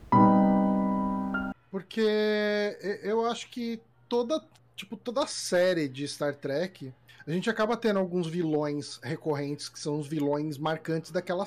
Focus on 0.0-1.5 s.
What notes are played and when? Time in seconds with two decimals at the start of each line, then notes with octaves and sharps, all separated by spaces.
0.12 C3 G3 B3 D#4 B5
1.34 F6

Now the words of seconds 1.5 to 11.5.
Porque eu acho que toda, tipo, toda série de Star Trek, a gente acaba tendo alguns vilões recorrentes que são os vilões marcantes daquela uhum.